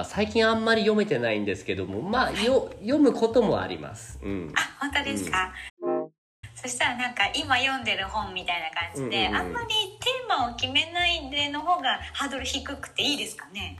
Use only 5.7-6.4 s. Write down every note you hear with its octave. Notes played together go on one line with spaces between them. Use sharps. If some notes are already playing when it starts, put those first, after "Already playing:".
D#3 G#3 C4 F4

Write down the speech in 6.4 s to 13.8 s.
そしたらなんか今読んでる本みたいな感じで、うんうんうん。あんまりテーマを決めないでの方がハードル低くていいですかね。